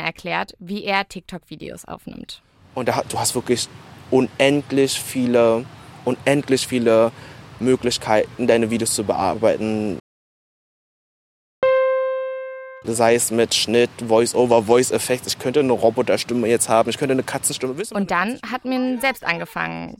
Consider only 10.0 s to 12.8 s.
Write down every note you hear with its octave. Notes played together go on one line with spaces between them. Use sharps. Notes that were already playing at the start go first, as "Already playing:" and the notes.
C5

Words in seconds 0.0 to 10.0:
erklärt, wie er TikTok-Videos aufnimmt. Und da, du hast wirklich unendlich viele, unendlich viele Möglichkeiten, deine Videos zu bearbeiten.